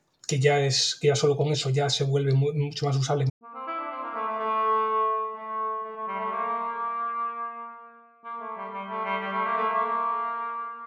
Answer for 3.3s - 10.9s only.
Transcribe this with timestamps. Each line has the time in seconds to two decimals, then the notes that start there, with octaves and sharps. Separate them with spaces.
3.43 A#3
3.54 C4
3.67 E4
3.79 D4
3.91 C4
4.03 A#3
4.15 A3
4.27 A3
4.39 A3
5.36 A3
5.83 A3
5.96 A3
6.08 G3
6.20 A3
6.32 A#3
8.24 A#3
8.41 A3
8.57 G3
8.73 G3
8.89 A3
9.05 G3
9.21 G3
9.33 A3
9.45 A#3
9.57 A3
9.69 A#3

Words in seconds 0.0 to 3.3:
que ya es, que ya solo con eso ya se vuelve mucho más usable en